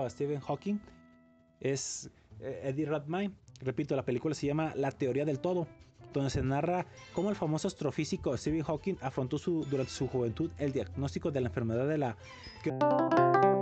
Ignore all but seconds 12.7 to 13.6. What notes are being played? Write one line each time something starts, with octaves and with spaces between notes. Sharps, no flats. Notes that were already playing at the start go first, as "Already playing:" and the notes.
Already playing: C3
D4
C4
E4
E4
C3 F4
G4
G3